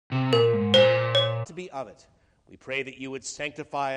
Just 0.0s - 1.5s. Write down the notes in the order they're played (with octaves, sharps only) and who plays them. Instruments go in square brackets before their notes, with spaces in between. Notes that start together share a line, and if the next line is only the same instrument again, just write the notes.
[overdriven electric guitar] C3
[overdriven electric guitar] A#2 [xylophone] A#4
[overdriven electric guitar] G#2
[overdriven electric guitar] A#2 [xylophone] C5
[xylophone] C#5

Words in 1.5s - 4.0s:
to be of it. We pray that you would sanctify